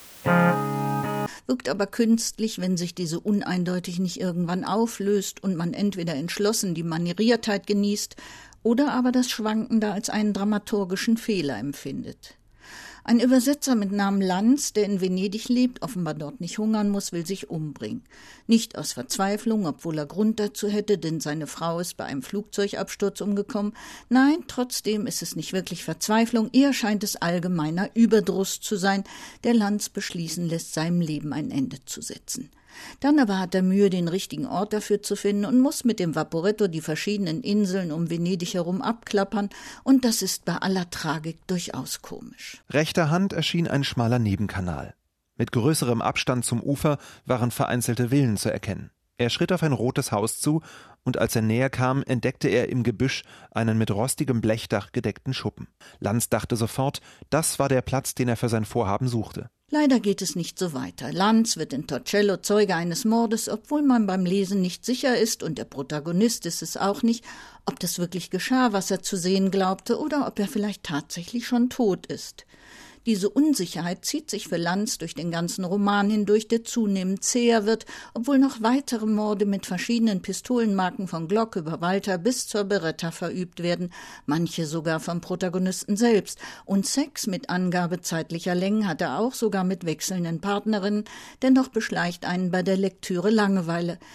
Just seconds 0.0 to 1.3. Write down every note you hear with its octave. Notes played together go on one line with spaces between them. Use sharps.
C#3 F3 G#3 D#4 G#4
C#3 G#3 D#4 G#4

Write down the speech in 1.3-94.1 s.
wirkt aber künstlich, wenn sich diese uneindeutig nicht irgendwann auflöst und man entweder entschlossen die Manieriertheit genießt oder aber das Schwankende als einen dramaturgischen Fehler empfindet. Ein Übersetzer mit Namen Lanz, der in Venedig lebt, offenbar dort nicht hungern muss, will sich umbringen. Nicht aus Verzweiflung, obwohl er Grund dazu hätte, denn seine Frau ist bei einem Flugzeugabsturz umgekommen. Nein, trotzdem ist es nicht wirklich Verzweiflung, eher scheint es allgemeiner Überdruss zu sein, der Lanz beschließen lässt, seinem Leben ein Ende zu setzen. Dann aber hat er Mühe, den richtigen Ort dafür zu finden und muss mit dem Vaporetto die verschiedenen Inseln um Venedig herum abklappern, und das ist bei aller Tragik durchaus komisch. Rechter Hand erschien ein schmaler Nebenkanal. Mit größerem Abstand zum Ufer waren vereinzelte Villen zu erkennen. Er schritt auf ein rotes Haus zu, und als er näher kam, entdeckte er im Gebüsch einen mit rostigem Blechdach gedeckten Schuppen. Lanz dachte sofort, das war der Platz, den er für sein Vorhaben suchte. Leider geht es nicht so weiter. Lanz wird in Torcello Zeuge eines Mordes, obwohl man beim Lesen nicht sicher ist, und der Protagonist ist es auch nicht, ob das wirklich geschah, was er zu sehen glaubte, oder ob er vielleicht tatsächlich schon tot ist. Diese Unsicherheit zieht sich für Lanz durch den ganzen Roman hindurch, der zunehmend zäher wird, obwohl noch weitere Morde mit verschiedenen Pistolenmarken von Glock über Walter bis zur Beretta verübt werden, manche sogar vom Protagonisten selbst. Und Sex mit Angabe zeitlicher Längen hat er auch sogar mit wechselnden Partnerinnen, dennoch beschleicht einen bei der Lektüre Langeweile,